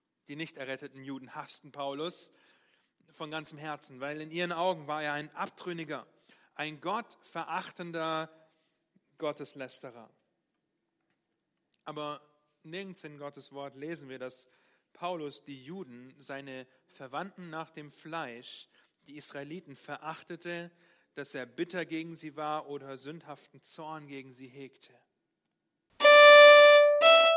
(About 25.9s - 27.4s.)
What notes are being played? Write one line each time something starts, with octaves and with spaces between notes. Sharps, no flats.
D5
E5